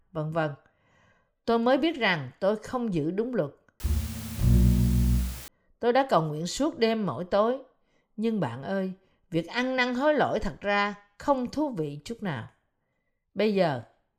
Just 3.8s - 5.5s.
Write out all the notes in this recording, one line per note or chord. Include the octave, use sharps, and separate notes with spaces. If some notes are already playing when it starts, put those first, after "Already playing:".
D#2 A2
B1 A#2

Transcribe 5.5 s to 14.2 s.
Tôi đã cầu nguyện suốt đêm mỗi tối. Nhưng bạn ơi, việc ăn năn hối lỗi thật ra không thú vị chút nào. Bây giờ,